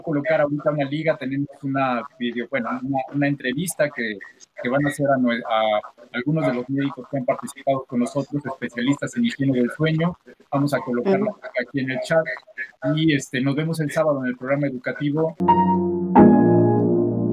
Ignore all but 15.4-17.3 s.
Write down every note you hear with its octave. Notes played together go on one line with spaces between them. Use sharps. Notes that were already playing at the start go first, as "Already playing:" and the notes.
Already playing: F#2 F3
A#5
A#1 A#2 G#3 B3 G#5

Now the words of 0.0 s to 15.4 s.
colocar ahorita una liga, tenemos una video, bueno, una, entrevista que, que, van a hacer a, a, algunos de los médicos que han participado con nosotros, especialistas en higiene del sueño. Vamos a colocarla aquí en el chat y este, nos vemos el sábado en el programa educativo